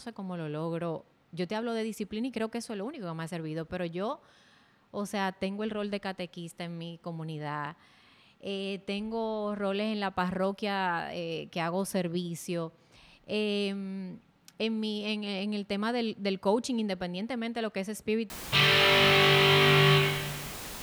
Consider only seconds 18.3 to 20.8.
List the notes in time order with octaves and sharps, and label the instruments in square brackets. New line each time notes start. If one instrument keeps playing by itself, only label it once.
[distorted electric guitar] D3 G3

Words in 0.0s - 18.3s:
sé cómo lo logro. Yo te hablo de disciplina y creo que eso es lo único que me ha servido, pero yo, o sea, tengo el rol de catequista en mi comunidad, eh, tengo roles en la parroquia eh, que hago servicio. Eh, en, mi, en, el tema del, coaching, independientemente de lo que es Spirit,